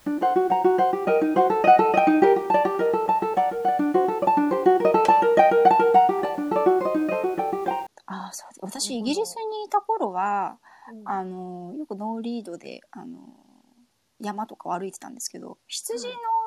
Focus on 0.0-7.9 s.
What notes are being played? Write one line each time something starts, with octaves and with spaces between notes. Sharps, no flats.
D4
A4 C5 F#5
F#4
C5 F#5 A#5
F#4
C5 F#5
G4
A#4 D#5 G5
D#4
F#4 C5 F#5
A4
D#5 F#5
A4
D#5 G5
D#4
G4 A#4
G4
D5 A5
G4
A#4 D#5
A4
D#5 A5
A4
D5 F#5 A#5
A#4
D5 F#5
D4
F#4 C5
A4
D5
A5
D4
G4 C5
F#4
A#4 D#5
A4
D5 A5
A#4
D#5 G5
A#4
F#5
A5
A#4
F#5 A#5
G4
D5 A5
D4
A4 D5
F#4
C5 D#5
D#4
A4 C5 D#5
F#4
A4 D5 G5
G4
C5 G5 A#5